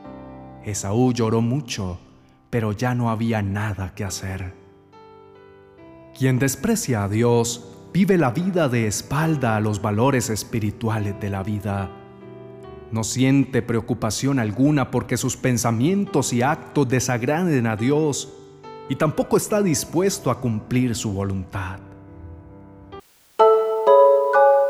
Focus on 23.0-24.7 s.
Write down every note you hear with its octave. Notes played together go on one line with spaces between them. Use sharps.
A4 E5 A5 E6
G#4 C#5 E5 B5
C#5 G#5 D6 F#6